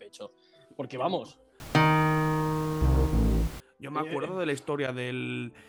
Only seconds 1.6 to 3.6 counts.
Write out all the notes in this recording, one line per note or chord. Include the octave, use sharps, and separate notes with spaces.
D#3
C2
A1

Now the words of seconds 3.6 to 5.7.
Yo me Eh, acuerdo de la historia del,